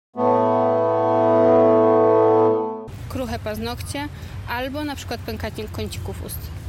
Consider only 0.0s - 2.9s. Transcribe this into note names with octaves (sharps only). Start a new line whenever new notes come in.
A2 A3 B3